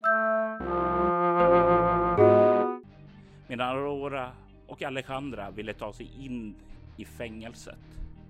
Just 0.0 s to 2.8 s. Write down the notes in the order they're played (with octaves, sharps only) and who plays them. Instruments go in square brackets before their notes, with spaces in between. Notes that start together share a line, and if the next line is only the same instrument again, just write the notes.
[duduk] A3 [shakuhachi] E5 [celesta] E6 G6
[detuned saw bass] C2 [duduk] F3 [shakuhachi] F4
[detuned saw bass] A1 [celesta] C5
[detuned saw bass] G#2 [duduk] B3 [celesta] F4 F#4 G#4 [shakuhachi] D#5